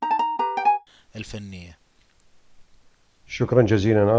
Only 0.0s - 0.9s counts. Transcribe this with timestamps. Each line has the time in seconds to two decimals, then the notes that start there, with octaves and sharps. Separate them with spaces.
0.02 D#4 A#5
0.11 A5
0.19 A#5
0.39 G4 B4 A#5
0.57 G5
0.65 G#5